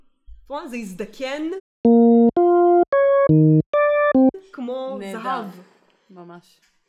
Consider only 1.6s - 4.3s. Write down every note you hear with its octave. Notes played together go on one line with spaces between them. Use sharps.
A#3
F4
C#5
D#3
D5
C4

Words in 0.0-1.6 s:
זה הזדקן